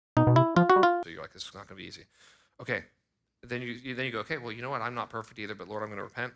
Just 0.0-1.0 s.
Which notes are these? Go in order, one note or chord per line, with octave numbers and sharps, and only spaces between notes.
B2 D#4
B2
C3 E4
F3 F4
F#4
G3
F4